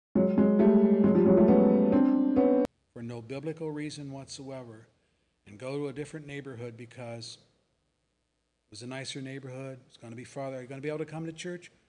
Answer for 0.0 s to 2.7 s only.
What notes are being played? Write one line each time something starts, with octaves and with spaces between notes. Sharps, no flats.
F#3 G#3
F#3 G#3
G3 A3
F#3 G#3
F3 G3
F#3 G#3
G3 A3
B3 C#4
C4 D4
B3 C#4